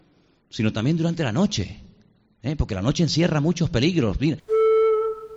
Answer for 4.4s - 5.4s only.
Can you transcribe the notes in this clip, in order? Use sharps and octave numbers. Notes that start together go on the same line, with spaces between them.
A4